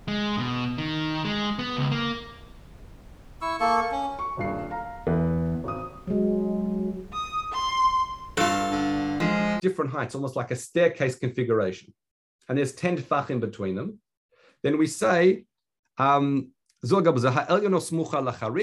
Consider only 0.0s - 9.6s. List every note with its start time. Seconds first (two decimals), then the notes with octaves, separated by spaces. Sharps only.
0.08 G#3
0.38 B2
0.78 D#3
1.25 G#3
1.59 B3
1.77 C#2
1.91 A#3
3.42 E4 C#6 E6
3.60 A#3 A4 C#6
3.92 C#4
4.19 C#6
4.37 D#1 G2 C7
4.70 F5 A#5
5.07 E2 B4
5.64 G#1 D#6
6.07 F#3 G#3
7.13 D#6
7.52 C6
8.37 G2 F4 A4
8.72 D3
9.20 F3 G#3